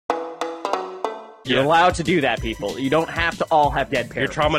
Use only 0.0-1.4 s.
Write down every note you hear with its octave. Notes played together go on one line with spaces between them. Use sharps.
E3
E3
G3
F#3
A3